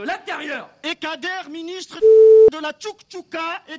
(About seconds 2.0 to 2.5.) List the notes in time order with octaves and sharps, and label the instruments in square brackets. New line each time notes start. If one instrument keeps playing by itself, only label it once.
[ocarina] A4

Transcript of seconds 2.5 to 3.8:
de la Tchouk-Tchouka et